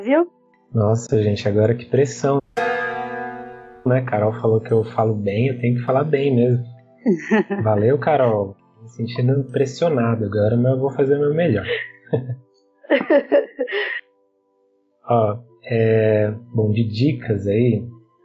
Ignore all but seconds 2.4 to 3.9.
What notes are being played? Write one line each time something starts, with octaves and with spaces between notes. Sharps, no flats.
B2 A#3 B3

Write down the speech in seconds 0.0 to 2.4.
viu? Nossa, gente, agora que pressão,